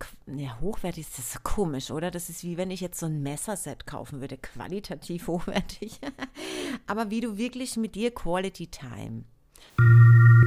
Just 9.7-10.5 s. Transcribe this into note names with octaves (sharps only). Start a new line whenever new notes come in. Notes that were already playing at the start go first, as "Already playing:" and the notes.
A#2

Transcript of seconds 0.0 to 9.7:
ja, hochwertig ist das komisch, oder? Das ist wie wenn ich jetzt so ein Messerset kaufen würde, qualitativ hochwertig. Aber wie du wirklich mit dir Quality Time,